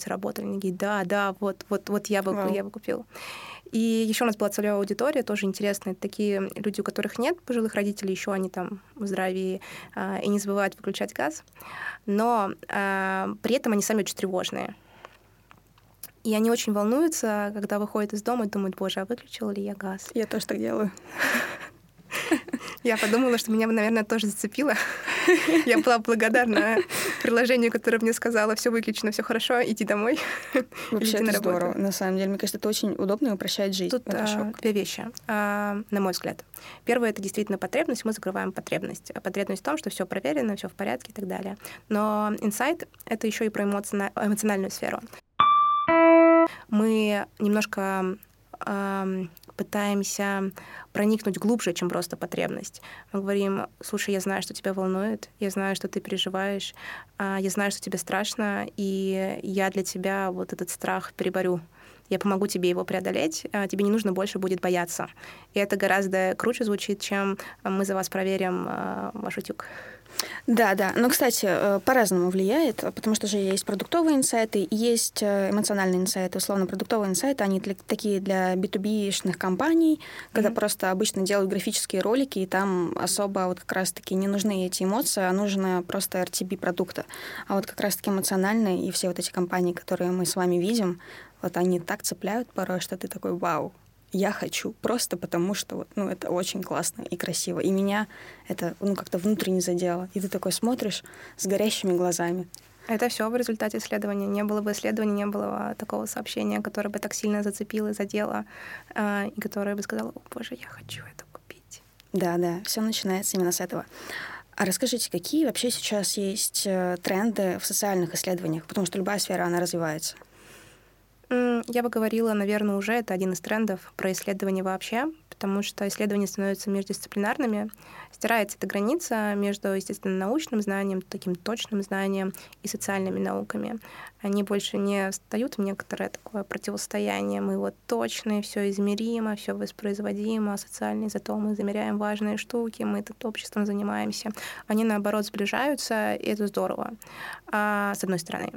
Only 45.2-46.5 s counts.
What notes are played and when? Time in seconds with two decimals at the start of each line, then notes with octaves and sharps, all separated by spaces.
45.40 D6
45.88 E4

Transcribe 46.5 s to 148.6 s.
Мы немножко пытаемся проникнуть глубже, чем просто потребность. Мы говорим, слушай, я знаю, что тебя волнует, я знаю, что ты переживаешь, а, я знаю, что тебе страшно, и я для тебя вот этот страх переборю. Я помогу тебе его преодолеть, а тебе не нужно больше будет бояться. И это гораздо круче звучит, чем мы за вас проверим а, ваш утюг. Да, да. Но, кстати, э, по-разному влияет, потому что же есть продуктовые инсайты, есть э, эмоциональные инсайты. Условно, продуктовые инсайты, они для- такие для B2B-шных компаний, когда Мгм. просто обычно делают графические ролики, и там особо вот как раз-таки не нужны эти эмоции, а нужно просто RTB продукта. А вот как раз-таки эмоциональные и все вот эти компании, которые мы с вами видим, вот они так цепляют порой, что ты такой, вау, я хочу, просто потому что вот, ну, это очень классно и красиво. И меня это ну, как-то внутренне задело. И ты такой смотришь с горящими глазами. Это все в результате исследования. Не было бы исследования, не было такого сообщения, которое бы так сильно зацепило задело, а, и которое бы сказало, о боже, я хочу это купить. Да, да, все начинается именно с этого. А расскажите, какие вообще сейчас есть э, тренды в социальных исследованиях? Потому что любая сфера, она развивается. Я бы говорила, наверное, уже это один из трендов про исследования вообще, потому что исследования становятся междисциплинарными, стирается эта граница между, естественно, научным знанием, таким точным знанием и социальными науками. Они больше не встают в некоторое такое противостояние. Мы вот точные, все измеримо, все воспроизводимо, социальные зато мы замеряем важные штуки, мы тут обществом занимаемся. Они, наоборот, сближаются, и это здорово, а, с одной стороны.